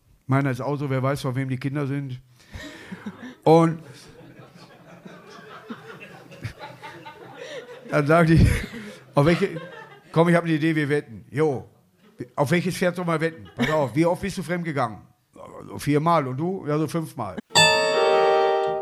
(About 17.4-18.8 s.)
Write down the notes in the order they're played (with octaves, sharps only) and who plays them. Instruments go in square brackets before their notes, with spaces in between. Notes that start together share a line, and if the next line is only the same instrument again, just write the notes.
[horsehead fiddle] A4 C#5 [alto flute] D#5 [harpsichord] A5 A#5
[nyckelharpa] G4 A#4